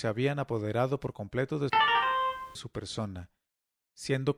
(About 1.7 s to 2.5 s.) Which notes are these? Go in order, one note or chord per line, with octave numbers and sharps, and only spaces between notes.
A4
D5
A#4
G4
C5